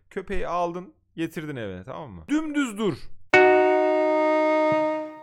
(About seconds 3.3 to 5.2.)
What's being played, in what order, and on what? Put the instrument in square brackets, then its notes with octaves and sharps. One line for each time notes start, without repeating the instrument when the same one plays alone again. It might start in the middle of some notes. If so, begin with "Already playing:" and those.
[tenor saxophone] D#4 [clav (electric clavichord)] F#4